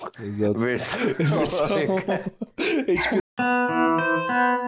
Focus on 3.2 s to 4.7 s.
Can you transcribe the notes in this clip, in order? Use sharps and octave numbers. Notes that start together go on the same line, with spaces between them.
B3
E3
C5
B3